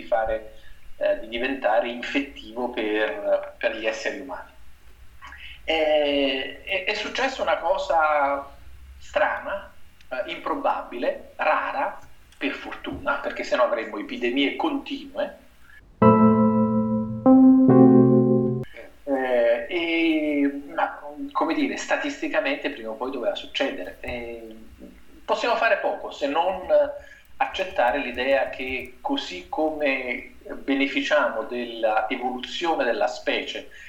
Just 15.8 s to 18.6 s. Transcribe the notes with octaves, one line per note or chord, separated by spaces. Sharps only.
F#2 A#2 A3 C5 B5 E6
C4
C3 A3 F#4 G4 C5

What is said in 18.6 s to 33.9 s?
Eh, e, ma come dire, statisticamente prima o poi doveva succedere. Eh, possiamo fare poco se non accettare l'idea che così come beneficiamo dell'evoluzione della specie